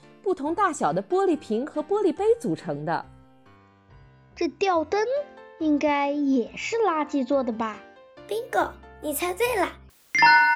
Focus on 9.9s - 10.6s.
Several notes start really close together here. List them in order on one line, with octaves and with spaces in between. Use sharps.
C7 A6 A#5 F#6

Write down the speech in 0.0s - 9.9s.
不同大小的玻璃瓶和玻璃杯组成的。这吊灯应该也是垃圾做的吧？Bingo，你猜对了！